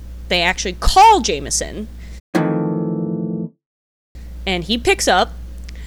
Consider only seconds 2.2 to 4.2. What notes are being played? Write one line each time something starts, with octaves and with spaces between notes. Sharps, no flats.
F2 A2 D#3 E3